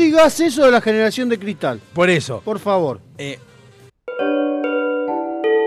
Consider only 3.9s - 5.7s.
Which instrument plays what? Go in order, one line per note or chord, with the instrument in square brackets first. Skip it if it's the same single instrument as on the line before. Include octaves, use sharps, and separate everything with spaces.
[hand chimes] B4
[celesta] D4 G4 D5 F#5 [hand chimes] C#5
[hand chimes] B4
[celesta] E4 G4 D5 F#5 A5
[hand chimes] A4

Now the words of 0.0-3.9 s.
digas eso de la generación de cristal, Por eso, por favor. eh,